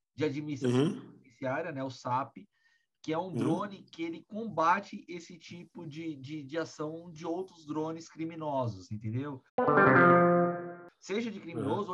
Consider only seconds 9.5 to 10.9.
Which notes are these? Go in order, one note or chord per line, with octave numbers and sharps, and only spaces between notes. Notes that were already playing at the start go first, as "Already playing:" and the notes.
B3
D3
G3
C3
F3